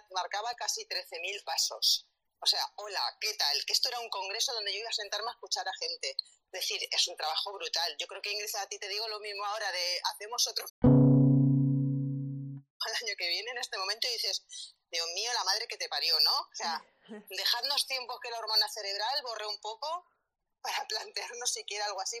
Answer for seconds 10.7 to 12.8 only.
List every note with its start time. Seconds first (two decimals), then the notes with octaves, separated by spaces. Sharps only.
10.84 C#3 B3